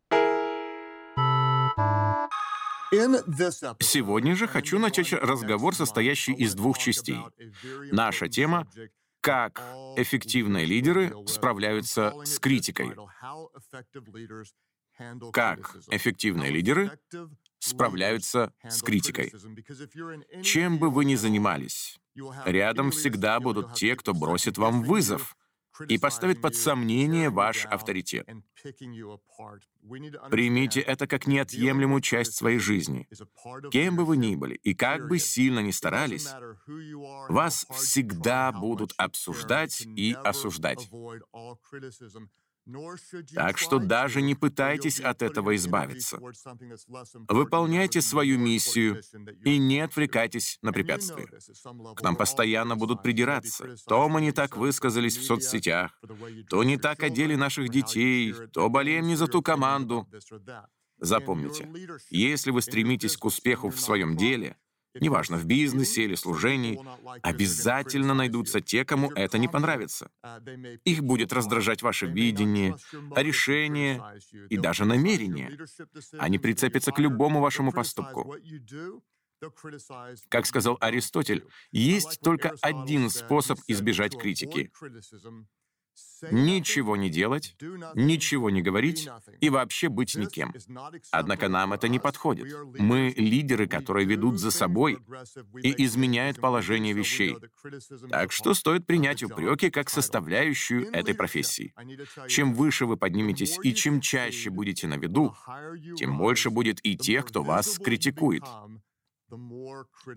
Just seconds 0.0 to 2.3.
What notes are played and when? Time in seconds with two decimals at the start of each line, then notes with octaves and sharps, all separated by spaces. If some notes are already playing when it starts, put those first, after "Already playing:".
0.11 E4 G#4 A#4
1.17 C3 A4 B5
1.78 G#2 D4 E4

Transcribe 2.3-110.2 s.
Сегодня же хочу начать разговор, состоящий из двух частей. Наша тема как эффективные лидеры справляются с критикой. Как эффективные лидеры справляются с критикой. Чем бы вы ни занимались, рядом всегда будут те, кто бросит вам вызов, и поставит под сомнение ваш авторитет. Примите это как неотъемлемую часть своей жизни. Кем бы вы ни были и как бы сильно ни старались, вас всегда будут обсуждать и осуждать. Так что даже не пытайтесь от этого избавиться. Выполняйте свою миссию и не отвлекайтесь на препятствия. К нам постоянно будут придираться. То мы не так высказались в соцсетях, то не так одели наших детей, то болеем не за ту команду. Запомните, если вы стремитесь к успеху в своем деле, неважно, в бизнесе или служении, обязательно найдутся те, кому это не понравится. Их будет раздражать ваше видение, решение и даже намерение. Они прицепятся к любому вашему поступку. Как сказал Аристотель, есть только один способ избежать критики ничего не делать, ничего не говорить и вообще быть никем. Однако нам это не подходит. Мы лидеры, которые ведут за собой и изменяют положение вещей. Так что стоит принять упреки как составляющую этой профессии. Чем выше вы подниметесь и чем чаще будете на виду, тем больше будет и тех, кто вас критикует.